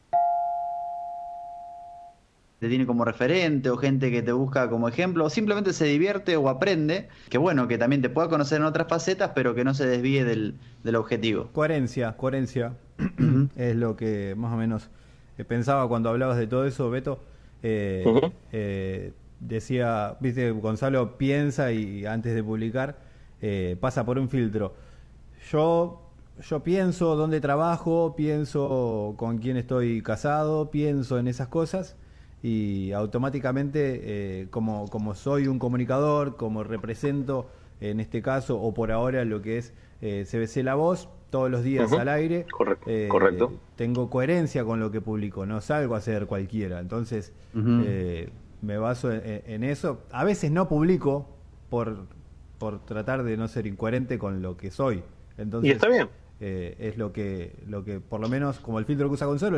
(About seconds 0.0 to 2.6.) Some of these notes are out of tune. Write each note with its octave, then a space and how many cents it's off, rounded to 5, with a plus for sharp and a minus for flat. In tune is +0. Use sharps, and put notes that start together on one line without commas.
F5 +0 G#5 +25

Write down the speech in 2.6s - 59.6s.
te tiene como referente o gente que te busca como ejemplo, o simplemente se divierte o aprende, que bueno, que también te pueda conocer en otras facetas, pero que no se desvíe del, del objetivo. Coherencia, coherencia es lo que más o menos eh, pensaba cuando hablabas de todo eso, Beto. Eh, eh, decía, viste, Gonzalo piensa y antes de publicar eh, pasa por un filtro. Yo, yo pienso dónde trabajo, pienso con quién estoy casado, pienso en esas cosas y automáticamente, eh, como, como soy un comunicador, como represento en este caso, o por ahora lo que es eh, CBC La Voz, todos los días al aire, Correcto, eh, correcto. tengo coherencia con lo que publico, no salgo a ser cualquiera, entonces eh, me baso en, en eso. A veces no publico por, por tratar de no ser incoherente con lo que soy. Entonces, Y está bien. Eh, es lo que, lo que, por lo menos, como el filtro que usa Gonzalo,